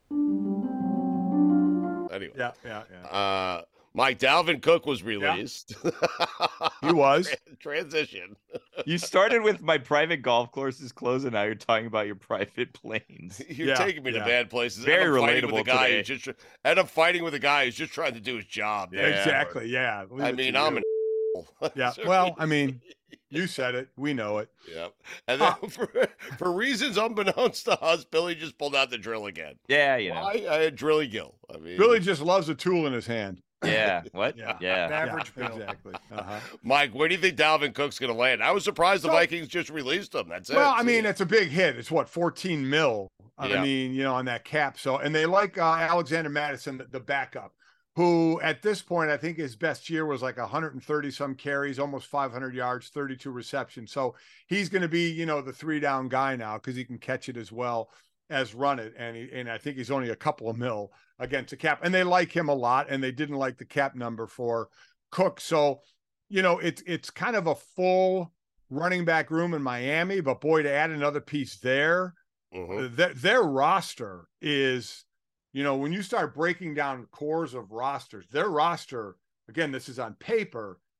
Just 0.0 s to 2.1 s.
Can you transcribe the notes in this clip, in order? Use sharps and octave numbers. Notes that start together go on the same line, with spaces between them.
D4
G3
G3
C4
F#3
C4
F#3
D4
F4
F4
F4